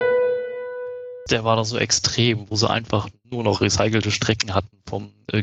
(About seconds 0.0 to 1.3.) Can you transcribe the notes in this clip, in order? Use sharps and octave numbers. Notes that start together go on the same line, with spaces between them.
B4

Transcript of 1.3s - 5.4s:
Der war da so extrem, wo sie einfach nur noch recycelte Strecken hatten vom äh,